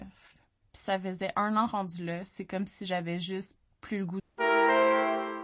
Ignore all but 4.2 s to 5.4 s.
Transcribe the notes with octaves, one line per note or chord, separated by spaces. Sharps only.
A3 E4 G4 A#4
C5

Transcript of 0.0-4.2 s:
Puis ça faisait un an rendu là, c'est comme si j'avais juste plus le goût